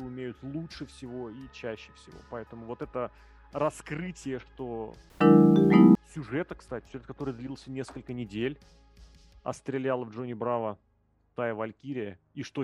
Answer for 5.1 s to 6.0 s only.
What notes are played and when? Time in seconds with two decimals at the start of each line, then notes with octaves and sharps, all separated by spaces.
5.21 D#3 F#3 G#3 D4 E4 A#4
5.56 G4
5.71 F#3 G#3 A3 B3 D#4 E4